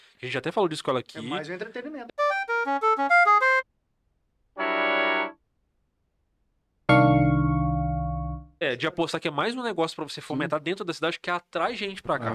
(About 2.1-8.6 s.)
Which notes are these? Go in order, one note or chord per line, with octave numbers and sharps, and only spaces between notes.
D5
G5
A#4
C#4
A4
C#4
F5
G#4
C5
F#3 G3 D4 E4 A#4 C#5
C2 D#3 D4 F5 C#6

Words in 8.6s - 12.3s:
É, de apostar que é mais um negócio pra você fomentar dentro da cidade que atrai gente pra cá.